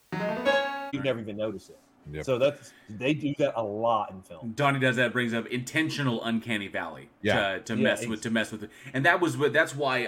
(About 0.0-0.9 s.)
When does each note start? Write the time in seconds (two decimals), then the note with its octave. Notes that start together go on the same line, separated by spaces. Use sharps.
0.12 F#3
0.20 G#3
0.29 A3
0.37 B3
0.46 C#4 C#5